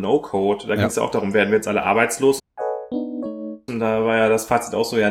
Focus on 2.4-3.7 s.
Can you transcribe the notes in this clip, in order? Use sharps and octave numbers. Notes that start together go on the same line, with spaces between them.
A4 B4 C#5 D#5 F#5 G#5
B3 D4 D#4
A3 D#4 C#5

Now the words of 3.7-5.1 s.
Und da war ja das Fazit auch so, ja,